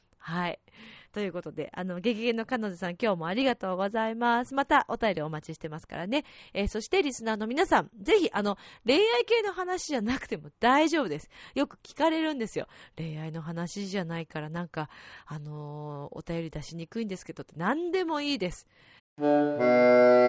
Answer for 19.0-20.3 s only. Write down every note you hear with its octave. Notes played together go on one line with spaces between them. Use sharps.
D3
B2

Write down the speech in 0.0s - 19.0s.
はい。ということで、あの、ゲゲゲの彼女さん今日もありがとうございます。またお便りお待ちしてますからね。えー、そしてリスナーの皆さん、ぜひ、あの、恋愛系の話じゃなくても大丈夫です。よく聞かれるんですよ。恋愛の話じゃないからなんか、あのー、お便り出しにくいんですけどって何でもいいです。